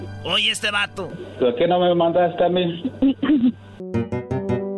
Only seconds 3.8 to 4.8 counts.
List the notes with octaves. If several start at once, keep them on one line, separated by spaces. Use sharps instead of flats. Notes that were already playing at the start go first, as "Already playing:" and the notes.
Already playing: F#3
A#2
B2
C3 G3
B2